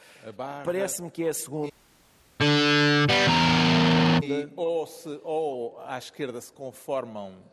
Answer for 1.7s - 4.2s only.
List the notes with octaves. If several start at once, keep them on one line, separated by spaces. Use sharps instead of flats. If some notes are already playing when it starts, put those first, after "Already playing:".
D3
G3 B3
E2 A#4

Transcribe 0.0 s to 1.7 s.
A barra. Parece-me que é a segunda.